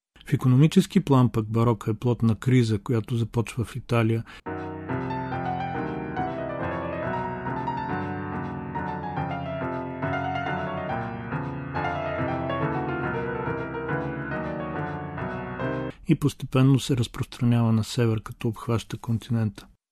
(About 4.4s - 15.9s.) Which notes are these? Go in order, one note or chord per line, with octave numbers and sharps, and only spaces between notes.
F#2 D#3 F#3
C2 C3 F3
A5
F2 C3 F3 G5
F#5
G5
D2 C3 D#3 F#3
C#2 C3 E3 F#5
E5
D#5
D5
F2 C3 E3 C5
C#5
D5
D#5
C2 B2 F#3 E5
A#5
A#5
D2 C3 F3 A#5
A5
A#5
A5
G2 D3 F#3
D#2 C#3 F#3
F2 D3 F#3 A#5
A5
G#5
F2 C#3 F3 G5
F5
E5
F2 C3 F3
F#2 C#3 F#3 E5
F5
F#5
F5
F2 D3 F#3 F5
E5
C#5
D#5
C2 A#2 F#3 G5
E2 C#3 F3
F2 D3 F3 G#5
F5
E5
D#5
F2 C3 E3 D#5
G5
E5
C#5
D#2 C#3 E3 A4
F#4
F4
C#2 B2 F#3 F4
A#4
B4
A4
C#2 C3 E3 A#4
A#4
A#4
D2 C#3 E3 B4
D#2 D#3 F#3 D#5
D5
C#5
F#2 D3 F3
C2 B2 F#3
C2 C3 D#3 C5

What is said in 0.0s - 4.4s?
в економически план пък барока е плод на криза, която започва в Италия